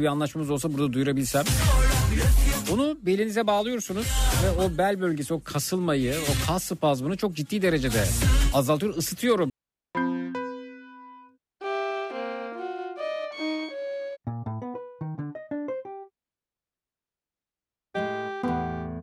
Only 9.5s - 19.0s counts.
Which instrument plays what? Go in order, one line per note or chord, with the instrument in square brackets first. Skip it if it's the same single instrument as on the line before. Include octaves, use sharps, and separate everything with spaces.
[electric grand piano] F3 G6 [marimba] C4 B5
[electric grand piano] B4
[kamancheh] G4 E5
A#3 C4
F4 F#4
D5 D#5
D#4 C#6
C#5
[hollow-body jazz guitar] A#2
A2
B3
B4
D#3
D3
D#5
D4
C5
G4
[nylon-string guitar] A2 G#3 D#5 [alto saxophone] G4
[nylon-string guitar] E2 A2 [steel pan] B3 [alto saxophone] G4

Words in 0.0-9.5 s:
bir anlaşmamız olsa burada duyurabilsem. Onu belinize bağlıyorsunuz ve o bel bölgesi o kasılmayı o kas spazmını çok ciddi derecede azaltıyor ısıtıyor o